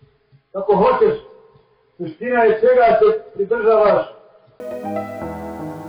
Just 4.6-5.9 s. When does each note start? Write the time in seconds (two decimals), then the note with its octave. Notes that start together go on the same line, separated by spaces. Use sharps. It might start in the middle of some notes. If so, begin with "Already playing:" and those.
Already playing: G#3 B3 D#5
4.71 D#5
4.83 G#2 G5
4.96 E5
5.21 E2
5.59 D#3